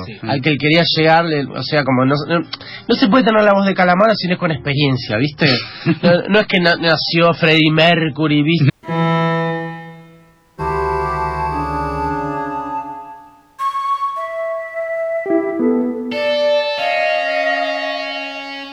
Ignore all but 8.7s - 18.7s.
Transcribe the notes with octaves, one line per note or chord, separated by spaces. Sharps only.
E3
C#2 D3 D#3 E4 F#4 G4 C5 A5
C#3 D4 G#4
C#6
E5
E4 G4
B3 A4
A4 D5
C#4 D#5 F5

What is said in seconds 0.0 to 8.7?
sí. al que él quería llegar, le- o sea, como no, no, no se puede tener la voz de Calamaro si no es con experiencia, ¿viste? No, no es que na- nació Freddie Mercury, ¿viste?